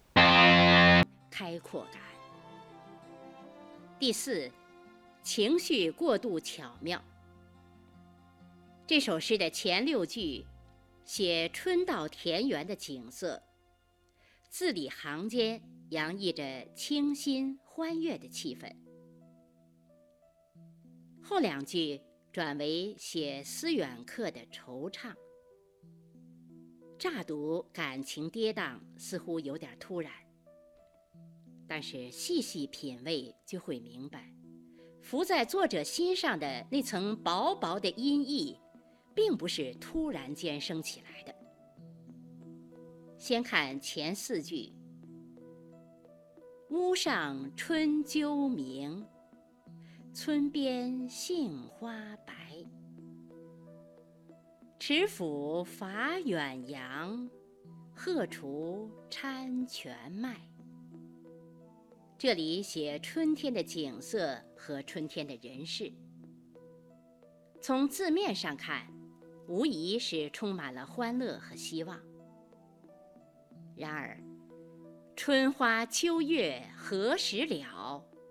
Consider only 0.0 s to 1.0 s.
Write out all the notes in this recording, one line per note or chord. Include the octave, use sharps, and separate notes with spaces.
F2 C4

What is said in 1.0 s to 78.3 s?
开阔感。第四，情绪过渡巧妙。这首诗的前六句写春到田园的景色，字里行间洋溢着清新欢悦的气氛。后两句转为写思远客的惆怅。乍读感情跌宕，似乎有点突然。但是细细品味，就会明白，浮在作者心上的那层薄薄的阴翳，并不是突然间升起来的。先看前四句：“屋上春鸠鸣，村边杏花白。”持斧伐远洋，荷锄掺泉脉。这里写春天的景色和春天的人事。从字面上看，无疑是充满了欢乐和希望。然而，春花秋月何时了？